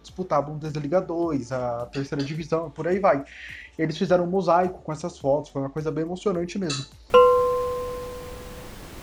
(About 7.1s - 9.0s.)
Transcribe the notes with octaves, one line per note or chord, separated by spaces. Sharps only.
B4 C6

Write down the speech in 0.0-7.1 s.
disputar a Bundesliga 2, a terceira divisão, por aí vai. Eles fizeram um mosaico com essas fotos, foi uma coisa bem emocionante mesmo.